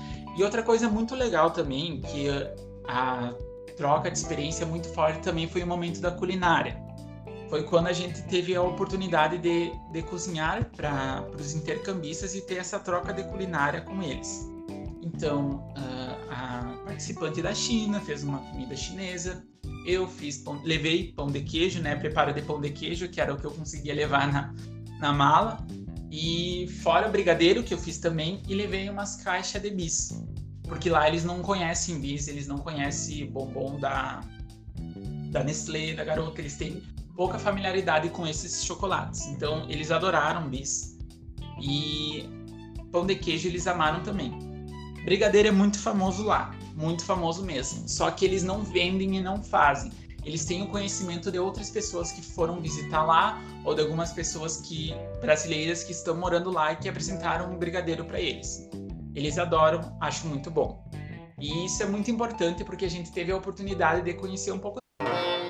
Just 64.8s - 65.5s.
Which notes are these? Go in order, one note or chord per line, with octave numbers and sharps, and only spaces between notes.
G2
A#2
F3